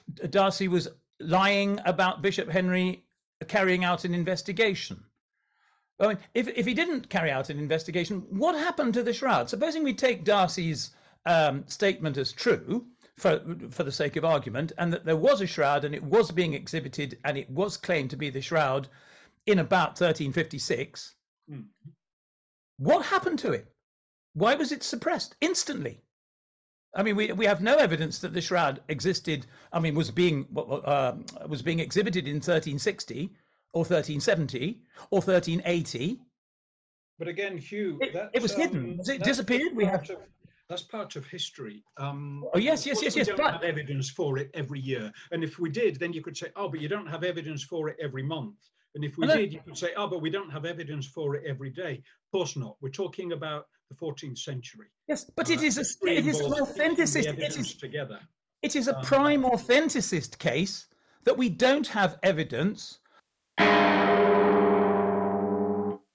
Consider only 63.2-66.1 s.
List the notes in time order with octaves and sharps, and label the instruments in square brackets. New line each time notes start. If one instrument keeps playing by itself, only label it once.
[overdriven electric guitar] G2 G#3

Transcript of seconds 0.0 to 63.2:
d'Arcis was lying about Bishop Henry carrying out an investigation. I mean, if, if he didn't carry out an investigation, what happened to the shroud? Supposing we take d'Arcis's um, statement as true for, for the sake of argument, and that there was a shroud and it was being exhibited and it was claimed to be the shroud in about 1356. Mm. What happened to it? Why was it suppressed instantly? I mean, we, we have no evidence that the shroud existed. I mean, was being uh, was being exhibited in 1360 or 1370 or 1380. But again, Hugh, it, it was um, hidden. It disappeared? We have. Of, that's part of history. Um, oh yes, yes, yes, yes. We don't but... have evidence for it every year, and if we did, then you could say, "Oh, but you don't have evidence for it every month." And if we did, you could say, "Oh, but we don't have evidence for it every day." Of course not. We're talking about the 14th century. Yes, but uh, it is a it is an authenticist. It is together. It is a um, prime authenticist case that we don't have evidence